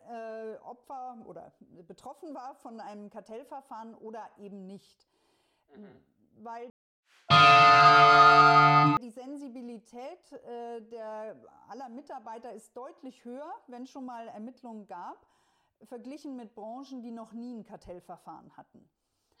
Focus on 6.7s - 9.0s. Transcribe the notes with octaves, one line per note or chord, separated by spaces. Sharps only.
D3 F5 D#6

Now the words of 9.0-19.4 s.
die Sensibilität äh, der aller Mitarbeiter ist deutlich höher, wenn schon mal Ermittlungen gab, verglichen mit Branchen, die noch nie ein Kartellverfahren hatten.